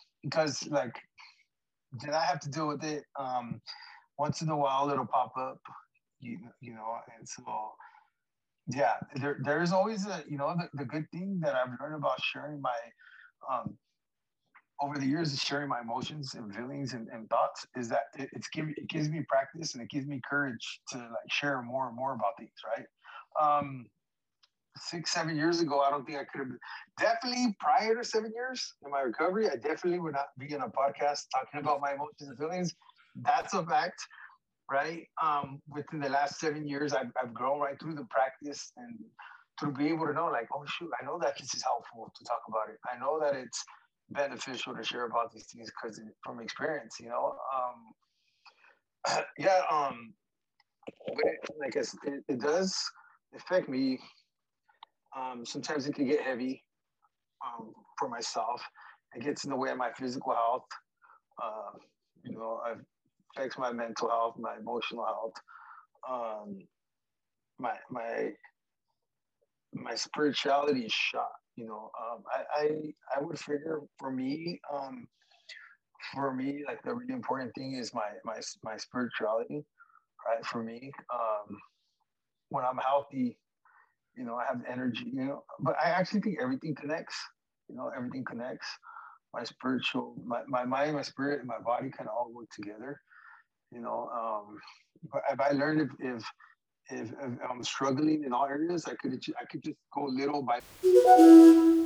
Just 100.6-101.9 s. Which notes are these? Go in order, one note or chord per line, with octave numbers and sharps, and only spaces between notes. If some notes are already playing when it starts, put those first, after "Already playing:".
F#4
B4
F#5
E4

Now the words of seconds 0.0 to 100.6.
because like, then I have to deal with it. Um, once in a while, it'll pop up, you you know, and so yeah there, there's always a you know the, the good thing that i've learned about sharing my um over the years of sharing my emotions and feelings and, and thoughts is that it, it's give, it gives me practice and it gives me courage to like share more and more about things right? Um six seven years ago i don't think i could have definitely prior to seven years in my recovery i definitely would not be in a podcast talking about my emotions and feelings. That's a fact right? Um, within the last seven years, I've, I've grown right through the practice and to be able to know, like, oh, shoot, I know that this is helpful to talk about it. I know that it's beneficial to share about these things because from experience, you know. Um, yeah, um, it, like i it, it does affect me. Um, sometimes it can get heavy um, for myself. It gets in the way of my physical health. Uh, you know, I've affects my mental health, my emotional health, um, my my my spirituality is shot. You know, um, I, I I would figure for me, um, for me, like the really important thing is my my my spirituality, right? For me, um, when I'm healthy, you know, I have energy. You know, but I actually think everything connects. You know, everything connects. My spiritual, my, my mind, my spirit, and my body kind of all work together you know um, but I learned if, if if, if, I'm struggling in all areas, I could I could just go little by